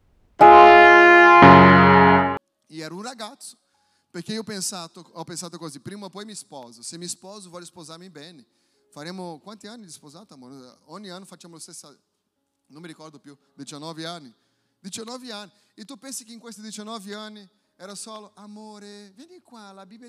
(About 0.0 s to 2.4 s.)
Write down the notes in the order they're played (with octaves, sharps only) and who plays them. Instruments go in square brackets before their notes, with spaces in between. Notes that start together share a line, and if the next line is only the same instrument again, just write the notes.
[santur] G#3 E6 [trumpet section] F4
[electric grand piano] F#2 C#3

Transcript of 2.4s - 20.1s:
E ero un ragazzo, perché io ho pensato, ho pensato così, prima o poi mi sposo. Se mi sposo voglio sposarmi bene. Faremo quanti anni di sposato, amore? Ogni anno facciamo lo stesso, non mi ricordo più, 19 anni. 19 anni. E tu pensi che in questi 19 anni era solo amore, vieni qua, la Bibbia